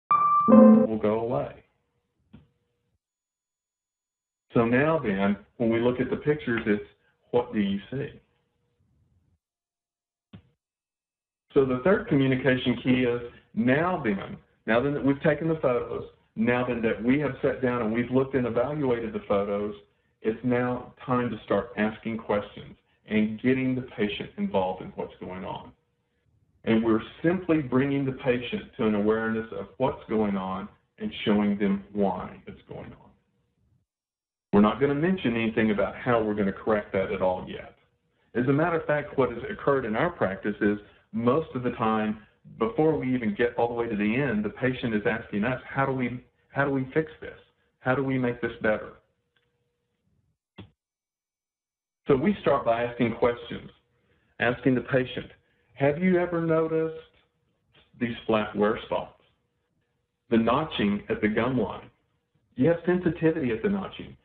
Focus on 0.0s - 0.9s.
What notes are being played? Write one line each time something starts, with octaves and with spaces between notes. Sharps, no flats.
D6
A3 B3 C5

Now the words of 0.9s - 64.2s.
will go away. So now then, when we look at the pictures, it's what do you see? So the third communication key is now then, now then that we've taken the photos, now then that we have sat down and we've looked and evaluated the photos, it's now time to start asking questions and getting the patient involved in what's going on. And we're simply bringing the patient to an awareness of what's going on and showing them why it's going on. We're not going to mention anything about how we're going to correct that at all yet. As a matter of fact, what has occurred in our practice is most of the time, before we even get all the way to the end, the patient is asking us, how do we, how do we fix this? How do we make this better? So we start by asking questions, asking the patient, have you ever noticed these flat wear spots? The notching at the gum line. You have sensitivity at the notching.